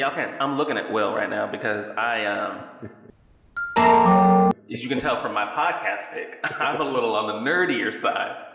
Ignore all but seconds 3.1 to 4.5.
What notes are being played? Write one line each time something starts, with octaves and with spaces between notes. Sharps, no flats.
F6
F2 A#3 A#4 E5 A5 A#5
F#3 G5 D6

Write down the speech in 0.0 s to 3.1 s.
Y'all can. I'm looking at Will right now because I um